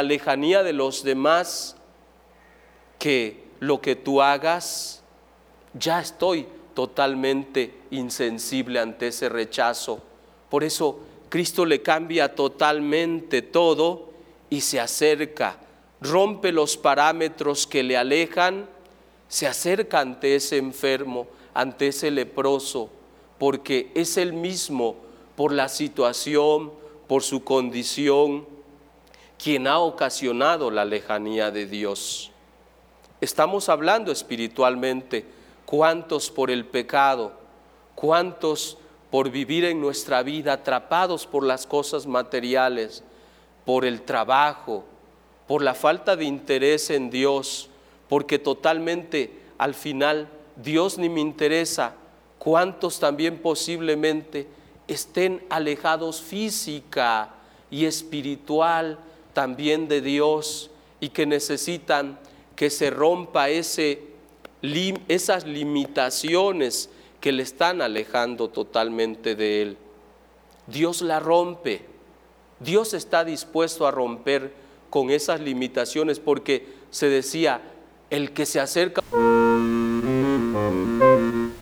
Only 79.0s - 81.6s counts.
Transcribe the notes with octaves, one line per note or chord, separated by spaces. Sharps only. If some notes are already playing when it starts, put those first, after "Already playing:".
A#2 A#4
A#2
C3
C#3
A#2
G#2 C5
F#2
A#2
C3 C5
A#2
A#2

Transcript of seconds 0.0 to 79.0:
lejanía de los demás, que lo que tú hagas, ya estoy totalmente insensible ante ese rechazo. Por eso Cristo le cambia totalmente todo y se acerca, rompe los parámetros que le alejan, se acerca ante ese enfermo, ante ese leproso, porque es el mismo por la situación, por su condición, quien ha ocasionado la lejanía de Dios. Estamos hablando espiritualmente, cuántos por el pecado, cuántos por vivir en nuestra vida atrapados por las cosas materiales, por el trabajo, por la falta de interés en Dios, porque totalmente al final Dios ni me interesa, cuántos también posiblemente estén alejados física y espiritual también de Dios y que necesitan que se rompa ese, esas limitaciones que le están alejando totalmente de Él. Dios la rompe, Dios está dispuesto a romper con esas limitaciones porque se decía, el que se acerca